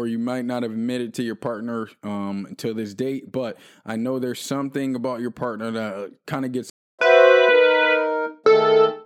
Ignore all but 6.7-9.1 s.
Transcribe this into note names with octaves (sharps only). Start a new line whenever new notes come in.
F#4 B4 C5 E5
D#4 A#4
D#3 G#3 A3 A4